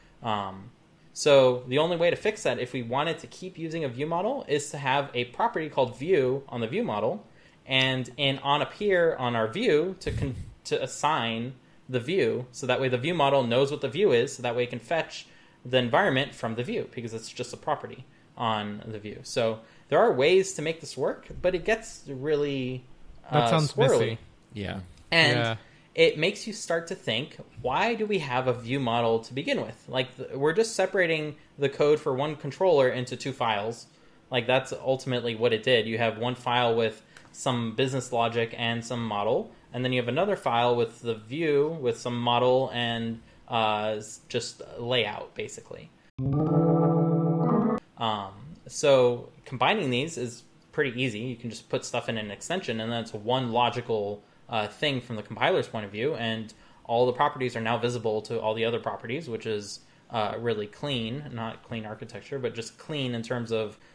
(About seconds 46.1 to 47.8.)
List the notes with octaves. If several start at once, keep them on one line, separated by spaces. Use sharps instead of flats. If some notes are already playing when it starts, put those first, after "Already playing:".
C3
C#3
D3
D#3
D3 E3
B3
G#3 A#3
A3 B3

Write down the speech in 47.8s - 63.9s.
Um, so, combining these is pretty easy. You can just put stuff in an extension, and then it's one logical uh, thing from the compiler's point of view, and all the properties are now visible to all the other properties, which is uh, really clean, not clean architecture, but just clean in terms of